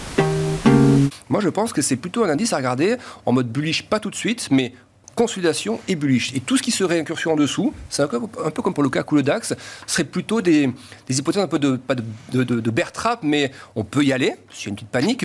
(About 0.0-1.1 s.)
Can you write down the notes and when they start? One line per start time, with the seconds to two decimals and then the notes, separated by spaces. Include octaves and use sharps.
0.19 D#3 G4
0.66 C#3 A3 A#3 G4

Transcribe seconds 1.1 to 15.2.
Moi, je pense que c'est plutôt un indice à regarder en mode bullish, pas tout de suite, mais consolidation et bullish. Et tout ce qui serait incursion en dessous, c'est un, peu comme pour le cas ou le DAX, serait plutôt des, hypothèses un peu de, pas de, de, de, bear trap, mais on peut y aller, s'il y a une petite panique,